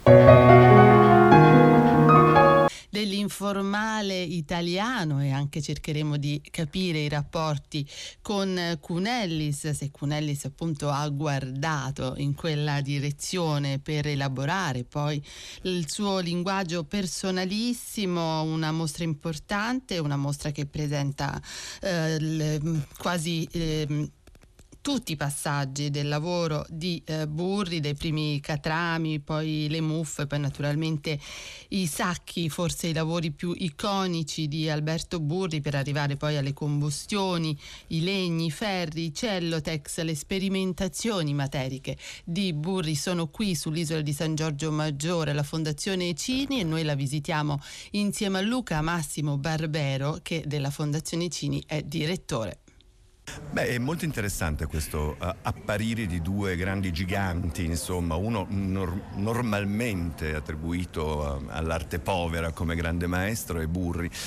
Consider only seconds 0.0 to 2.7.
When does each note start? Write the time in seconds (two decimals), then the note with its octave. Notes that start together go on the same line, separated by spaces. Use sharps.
0.06 B2 C#5
0.27 B2 D#5
0.49 F#4 F5
0.62 F#5
0.70 G#3
0.77 F#5
0.90 F4
1.11 F4
1.32 D#3 G#5
1.53 B3
1.73 A#3
1.94 D#3
2.09 D#6
2.14 F4 C#6
2.35 C#5 G#5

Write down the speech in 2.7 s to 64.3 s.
dell'informale italiano e anche cercheremo di capire i rapporti con Cunellis, se Cunellis appunto ha guardato in quella direzione per elaborare poi il suo linguaggio personalissimo, una mostra importante, una mostra che presenta eh, le, quasi eh, tutti i passaggi del lavoro di eh, Burri, dai primi catrami, poi le muffe, poi naturalmente i sacchi, forse i lavori più iconici di Alberto Burri per arrivare poi alle combustioni, i legni, i ferri, i cellotex, le sperimentazioni materiche di Burri sono qui sull'isola di San Giorgio Maggiore, la Fondazione Cini e noi la visitiamo insieme a Luca Massimo Barbero che della Fondazione Cini è direttore. Beh, è molto interessante questo uh, apparire di due grandi giganti, insomma, uno nor- normalmente attribuito uh, all'arte povera come grande maestro è Burri.